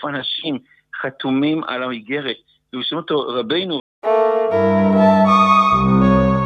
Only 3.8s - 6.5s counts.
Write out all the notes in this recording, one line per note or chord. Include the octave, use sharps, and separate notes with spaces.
A3 A#3
G2 E4 A#4
E5 A5
C#6 D#6
C2
C#5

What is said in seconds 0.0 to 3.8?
אנשים חתומים על האיגרת. ושומעים אותו רבינו,